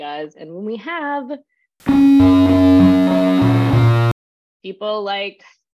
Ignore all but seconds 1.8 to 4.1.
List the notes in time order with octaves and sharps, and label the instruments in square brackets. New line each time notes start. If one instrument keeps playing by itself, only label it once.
[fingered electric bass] C#4
F#2
C#4
F#3
C#4
A#2
A#2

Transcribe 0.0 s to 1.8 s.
does. And when we have